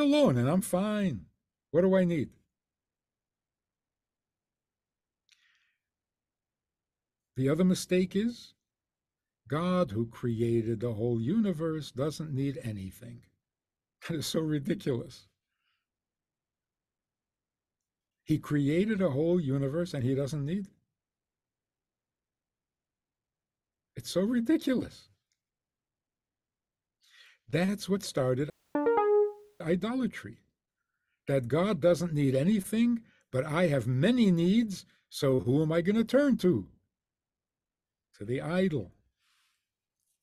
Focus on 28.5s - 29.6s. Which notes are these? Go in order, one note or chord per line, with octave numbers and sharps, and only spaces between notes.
D4
A#4
G#4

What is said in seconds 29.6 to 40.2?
idolatry. That God doesn't need anything, but I have many needs, so who am I going to turn to? To the idol.